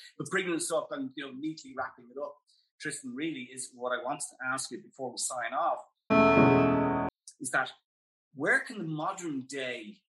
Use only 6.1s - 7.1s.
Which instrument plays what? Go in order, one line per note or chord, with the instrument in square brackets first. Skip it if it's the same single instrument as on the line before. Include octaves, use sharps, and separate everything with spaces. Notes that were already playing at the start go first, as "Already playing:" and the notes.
Already playing: [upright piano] E2 B2 G#3 C#4 [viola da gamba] A3
[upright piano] E2 B2 G#3 C#4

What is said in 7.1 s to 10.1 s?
is that where can the modern day